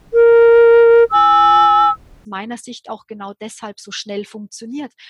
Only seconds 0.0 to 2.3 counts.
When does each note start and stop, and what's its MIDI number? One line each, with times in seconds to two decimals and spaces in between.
0.13 1.04 70
1.11 1.90 80
1.11 1.90 88